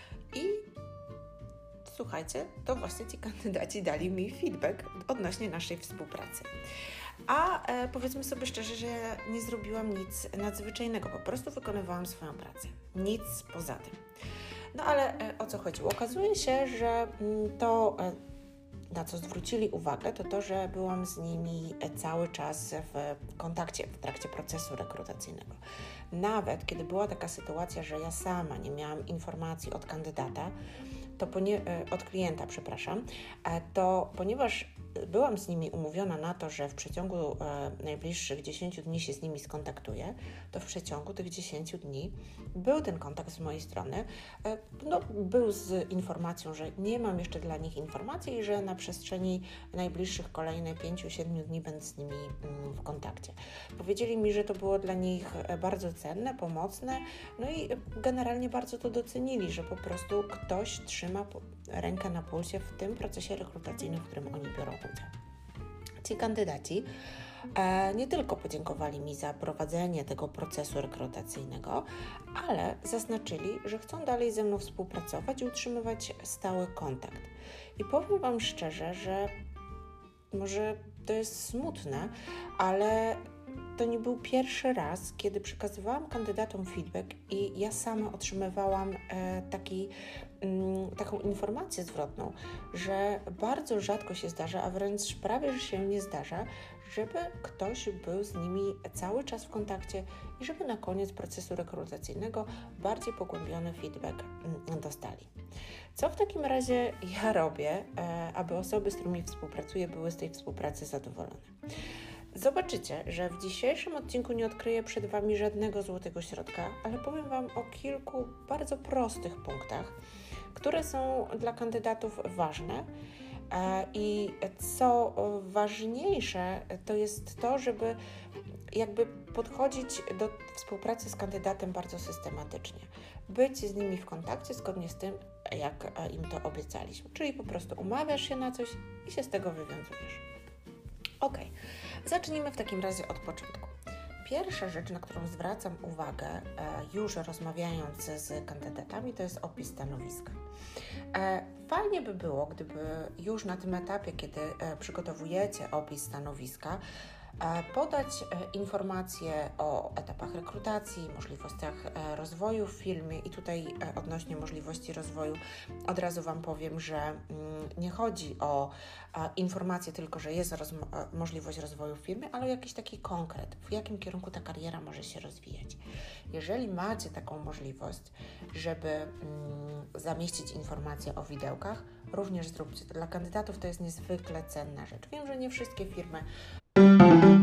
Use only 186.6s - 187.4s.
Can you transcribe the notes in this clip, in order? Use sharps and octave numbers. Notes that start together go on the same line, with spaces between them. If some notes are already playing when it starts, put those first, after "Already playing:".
G3
F3
E3
G3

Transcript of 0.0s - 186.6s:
i słuchajcie, to właśnie ci kandydaci dali mi feedback odnośnie naszej współpracy. A e, powiedzmy sobie szczerze, że nie zrobiłam nic nadzwyczajnego, po prostu wykonywałam swoją pracę. Nic poza tym. No ale e, o co chodziło? Okazuje się, że mm, to e, na co zwrócili uwagę, to to, że byłam z nimi cały czas w kontakcie w trakcie procesu rekrutacyjnego. Nawet kiedy była taka sytuacja, że ja sama nie miałam informacji od kandydata, to e, od klienta, przepraszam, e, to ponieważ byłam z nimi umówiona na to, że w przeciągu e, najbliższych 10 dni się z nimi skontaktuję, to w przeciągu tych 10 dni był ten kontakt z mojej strony. No, był z informacją, że nie mam jeszcze dla nich informacji i że na przestrzeni najbliższych kolejnych 5-7 dni będę z nimi mm, w kontakcie. Powiedzieli mi, że to było dla nich bardzo cenne, pomocne, no i generalnie bardzo to docenili, że po prostu ktoś trzyma trzyma rękę na pulsie w tym procesie rekrutacyjnym, w którym oni biorą udział. Ci kandydaci e, nie tylko podziękowali mi za prowadzenie tego procesu rekrutacyjnego, ale zaznaczyli, że chcą dalej ze mną współpracować i utrzymywać stały kontakt. I powiem Wam szczerze, że może to jest smutne, ale to nie był pierwszy raz, kiedy przekazywałam kandydatom feedback i ja sama otrzymywałam e, taki, mm, taką informację zwrotną, że bardzo rzadko się zdarza, a wręcz prawie że się nie zdarza, żeby ktoś był z nimi cały czas w kontakcie i żeby na koniec procesu rekrutacyjnego bardziej pogłębiony feedback mm, dostali. Co w takim razie ja robię, e, aby osoby, z którymi współpracuję, były z tej współpracy zadowolone? Zobaczycie, że w dzisiejszym odcinku nie odkryję przed Wami żadnego złotego środka, ale powiem Wam o kilku bardzo prostych punktach, które są dla kandydatów ważne I co ważniejsze, to jest to, żeby jakby podchodzić do współpracy z kandydatem bardzo systematycznie. Być z nimi w kontakcie zgodnie z tym, jak im to obiecaliśmy. Czyli po prostu umawiasz się na coś i się z tego wywiązujesz. Ok, zacznijmy w takim razie od początku. Pierwsza rzecz, na którą zwracam uwagę, e, już rozmawiając z kandydatami, to jest opis stanowiska. E, fajnie by było, gdyby już na tym etapie, kiedy e, przygotowujecie opis stanowiska, podać e, informacje o etapach rekrutacji, możliwościach e, rozwoju w firmie i tutaj e, odnośnie możliwości rozwoju od razu Wam powiem, że mm, nie chodzi o informacje tylko, że jest możliwość rozwoju w firmie, ale o jakiś taki konkret, w jakim kierunku ta kariera może się rozwijać. Jeżeli macie taką możliwość, żeby mm, zamieścić informacje o widełkach, również zróbcie to. Dla kandydatów to jest niezwykle cenna rzecz. Wiem, że nie wszystkie firmy